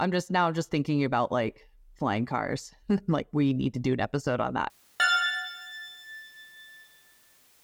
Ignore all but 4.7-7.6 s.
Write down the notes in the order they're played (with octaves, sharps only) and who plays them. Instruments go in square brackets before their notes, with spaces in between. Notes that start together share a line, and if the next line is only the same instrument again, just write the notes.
[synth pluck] F#5 F6 [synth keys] A6